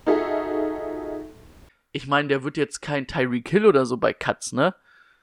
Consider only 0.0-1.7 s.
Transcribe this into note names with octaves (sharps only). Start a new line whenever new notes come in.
D#4 F4 F#4 G#4 A4 E5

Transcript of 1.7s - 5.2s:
ich meine, der wird jetzt kein Tyreek Hill oder so bei Cuts, ne?